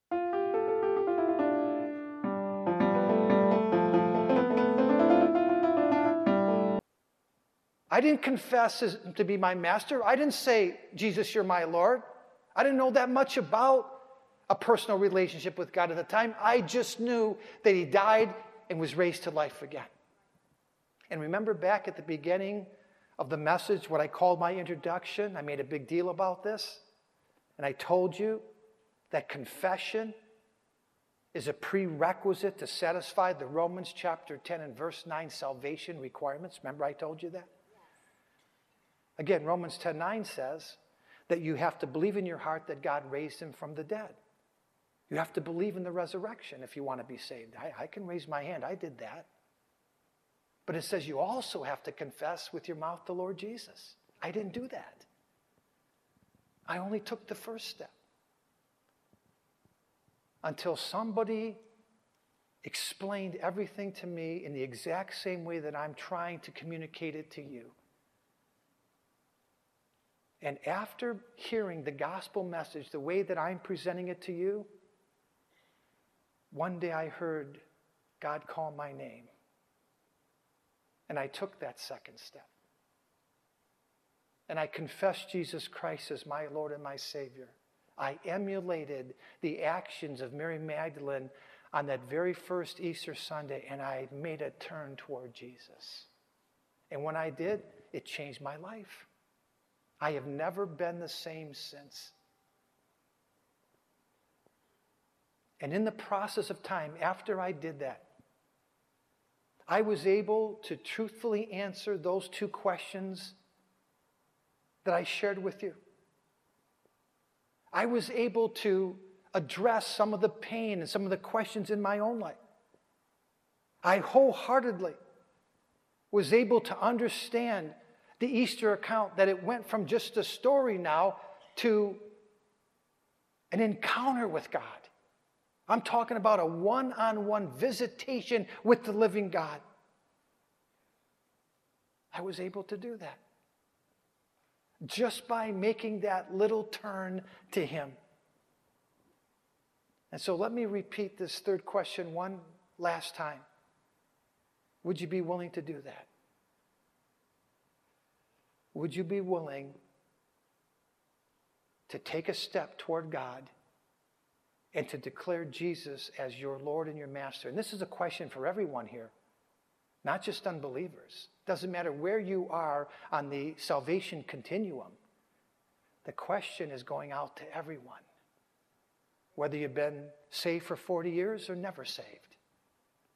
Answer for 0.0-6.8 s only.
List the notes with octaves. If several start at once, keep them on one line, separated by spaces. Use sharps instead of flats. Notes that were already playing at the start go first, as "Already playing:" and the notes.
F4
G4
A4
A4
G4
G4
F4
E4
F4
D4
G3
F3
G3
B3
A3
G3
A3
F3
F3
A3
C4
B3
A3
B3
C4
D4
E4
F4
E4
F4
F4
E4
D4
D4
E4
G3
A3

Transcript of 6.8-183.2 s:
I didn't confess to be my master. I didn't say, Jesus, you're my Lord. I didn't know that much about a personal relationship with God at the time. I just knew that He died and was raised to life again. And remember back at the beginning of the message, what I called my introduction? I made a big deal about this. And I told you that confession is a prerequisite to satisfy the Romans chapter 10 and verse 9 salvation requirements. Remember, I told you that? Again, Romans 10 9 says that you have to believe in your heart that God raised him from the dead. You have to believe in the resurrection if you want to be saved. I, I can raise my hand, I did that. But it says you also have to confess with your mouth the Lord Jesus. I didn't do that. I only took the first step until somebody explained everything to me in the exact same way that I'm trying to communicate it to you. And after hearing the gospel message the way that I'm presenting it to you, one day I heard God call my name. And I took that second step. And I confessed Jesus Christ as my Lord and my Savior. I emulated the actions of Mary Magdalene on that very first Easter Sunday, and I made a turn toward Jesus. And when I did, it changed my life. I have never been the same since. And in the process of time, after I did that, I was able to truthfully answer those two questions that I shared with you. I was able to address some of the pain and some of the questions in my own life. I wholeheartedly was able to understand the Easter account that it went from just a story now to an encounter with God. I'm talking about a one on one visitation with the living God. I was able to do that just by making that little turn to Him. And so let me repeat this third question one last time. Would you be willing to do that? Would you be willing to take a step toward God? And to declare Jesus as your Lord and your Master. And this is a question for everyone here, not just unbelievers. Doesn't matter where you are on the salvation continuum. The question is going out to everyone, whether you've been saved for 40 years or never saved.